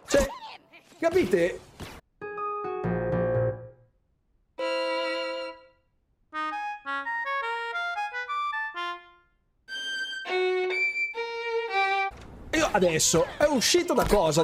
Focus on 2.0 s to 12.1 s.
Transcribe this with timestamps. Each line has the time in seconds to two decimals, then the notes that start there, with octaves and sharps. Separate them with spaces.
2.21 G#4
2.37 D#6
2.64 F#4
2.84 A#1
3.12 A#1
3.34 A#2
4.59 E4 C5 F6
6.34 D#4
6.52 G#5
6.86 C#4
7.06 A#5
7.25 C#5
7.42 A#4
7.74 F5
7.96 G#5
8.13 B4
8.29 D6
8.53 A5
8.76 F4
9.69 G6
10.26 F#4
10.73 D7
11.15 A#4
11.71 G4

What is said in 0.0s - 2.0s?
Cioè, capite?